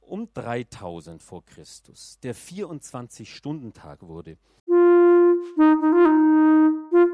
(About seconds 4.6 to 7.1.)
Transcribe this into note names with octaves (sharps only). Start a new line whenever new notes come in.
F4
D#4
D#4
F4
D#4
F4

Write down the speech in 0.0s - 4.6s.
Um 3000 vor Christus, der 24-Stunden-Tag wurde